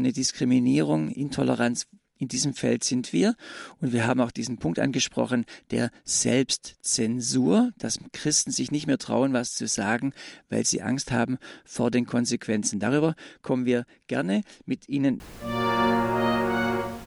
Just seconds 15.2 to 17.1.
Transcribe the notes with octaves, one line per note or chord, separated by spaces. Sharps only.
A#2 F#3 A#3 D5
D#5
F#5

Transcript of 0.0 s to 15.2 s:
eine Diskriminierung, Intoleranz, in diesem Feld sind wir. Und wir haben auch diesen Punkt angesprochen, der Selbstzensur, dass Christen sich nicht mehr trauen, was zu sagen, weil sie Angst haben vor den Konsequenzen. Darüber kommen wir gerne mit Ihnen